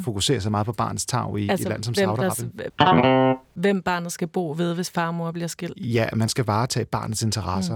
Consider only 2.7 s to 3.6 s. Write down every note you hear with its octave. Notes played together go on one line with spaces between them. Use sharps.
D3
F#3
E2
B2
C3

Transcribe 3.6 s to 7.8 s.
hvem barnet skal bo ved, hvis far og mor bliver skilt. Ja, man skal varetage barnets interesser.